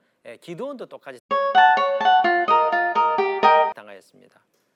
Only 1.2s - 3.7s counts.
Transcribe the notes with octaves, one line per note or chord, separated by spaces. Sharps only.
C#5
F#5 A5
C#5
F#5 A5
F4
A#4 D#5
F4
A#4 D#5
G4
A#4 D#5 G5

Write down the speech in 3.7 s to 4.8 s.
당하였습니다.